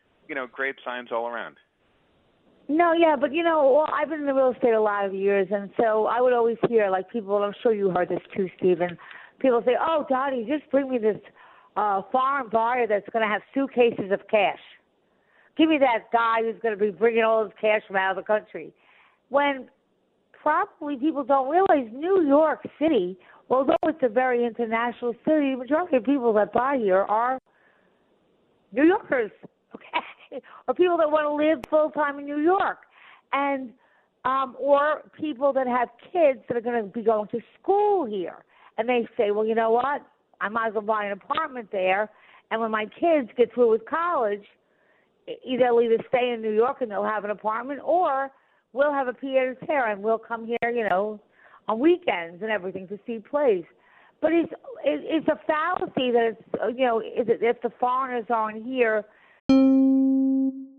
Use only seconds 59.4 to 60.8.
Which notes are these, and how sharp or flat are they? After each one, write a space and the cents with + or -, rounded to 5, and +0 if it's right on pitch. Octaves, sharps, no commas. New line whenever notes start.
C4 +35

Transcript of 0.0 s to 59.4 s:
you know, great signs all around. No, yeah, but you know, well, I've been in the real estate a lot of years, and so I would always hear like people. I'm sure you heard this too, Stephen. People say, "Oh, Dottie, just bring me this uh, foreign buyer that's going to have suitcases of cash. Give me that guy who's going to be bringing all his cash from out of the country." When probably people don't realize New York City, although it's a very international city, the majority of people that buy here are New Yorkers, okay, or people that want to live full time in New York, and um, or people that have kids that are going to be going to school here, and they say, well, you know what, I might as well buy an apartment there, and when my kids get through with college, either they'll either stay in New York and they'll have an apartment, or we'll have a pied a terre and we'll come here, you know, on weekends and everything to see plays. But it's it, it's a fallacy that it's you know it, if the foreigners aren't here,